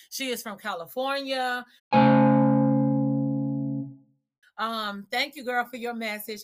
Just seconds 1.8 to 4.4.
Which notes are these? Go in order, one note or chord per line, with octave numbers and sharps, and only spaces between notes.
C#3 A3 C5 G#5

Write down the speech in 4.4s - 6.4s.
Um, thank you, girl, for your message.